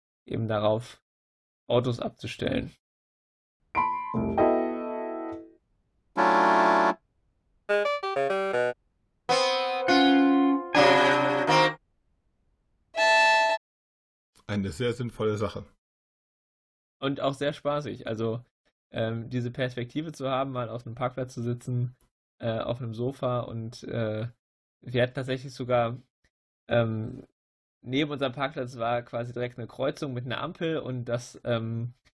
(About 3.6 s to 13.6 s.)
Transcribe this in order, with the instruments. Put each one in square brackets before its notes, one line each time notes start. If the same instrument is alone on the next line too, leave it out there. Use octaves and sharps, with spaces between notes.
[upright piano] A5 B5 C6 D7
F1 C2
B3 E4 F#4 A4 D#5 G5
[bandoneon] F#3 A3 C#4 D4 E4 F4
[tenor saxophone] G#3
D5
G4
C#3
G3
B2
[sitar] B3 C4
[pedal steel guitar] C#4 F#5 [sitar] F4
[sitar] C3 F#3 D4 [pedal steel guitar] G#5 B5
[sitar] D#3 A#3 C4
[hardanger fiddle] E5 A5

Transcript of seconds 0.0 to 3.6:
eben darauf Autos abzustellen.